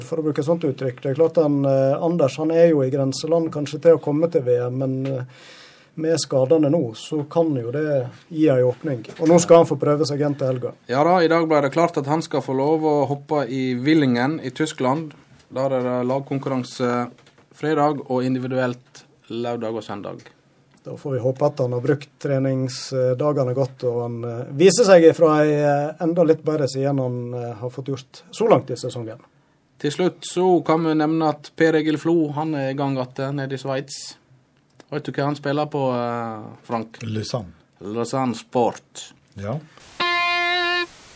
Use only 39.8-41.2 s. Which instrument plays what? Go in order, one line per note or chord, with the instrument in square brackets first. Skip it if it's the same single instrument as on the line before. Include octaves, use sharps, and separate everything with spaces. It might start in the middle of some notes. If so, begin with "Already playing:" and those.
[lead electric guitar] F4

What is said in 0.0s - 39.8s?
for å bruke sånt uttrykk. Det er klart han, Anders han er jo i grenseland kanskje til å komme til VM, men med skadene nå, så kan jo det gi en åpning. Og nå skal han få prøve seg igjen til helga. Ja da, i dag ble det klart at han skal få lov å hoppe i Willingen i Tyskland. Der er det lagkonkurranse fredag og individuelt lørdag og søndag. Da får vi håpe at han har brukt treningsdagene godt, og han eh, viser seg fra ei eh, enda litt bedre side enn han eh, har fått gjort så langt i sesongen. Til slutt så kan vi nevne at Per Egil Flo han er i gang igjen nede i Sveits. Vet du hva han spiller på, eh, Frank? Lausanne. Lausanne Sport. Ja.